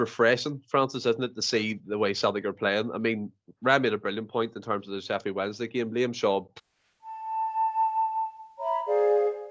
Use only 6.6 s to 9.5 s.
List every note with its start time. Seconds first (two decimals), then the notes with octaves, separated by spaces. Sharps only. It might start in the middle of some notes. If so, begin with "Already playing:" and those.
7.02 A5
8.60 C#5 E5 A#5 B5
8.86 G#4 C5 D5 F5